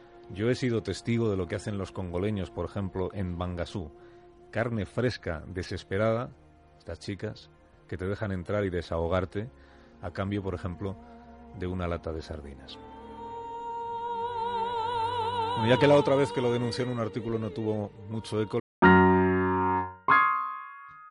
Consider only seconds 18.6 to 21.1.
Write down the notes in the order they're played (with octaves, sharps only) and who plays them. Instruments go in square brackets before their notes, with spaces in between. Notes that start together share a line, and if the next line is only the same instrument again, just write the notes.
[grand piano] F#2 F6 A#6
C6 C#6 D#6 F6 G#6 C7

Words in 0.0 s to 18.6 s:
Yo he sido testigo de lo que hacen los congoleños, por ejemplo, en Bangasú. Carne fresca, desesperada, estas chicas, que te dejan entrar y desahogarte, a cambio, por ejemplo, de una lata de sardinas ya que la otra vez que lo denuncié en un artículo no tuvo mucho eco,